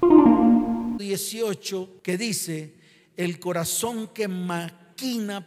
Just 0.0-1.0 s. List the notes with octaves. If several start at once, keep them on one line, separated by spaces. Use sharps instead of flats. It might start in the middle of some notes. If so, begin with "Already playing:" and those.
F4
D#4
D4
A#3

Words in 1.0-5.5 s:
18 que dice, el corazón que maquina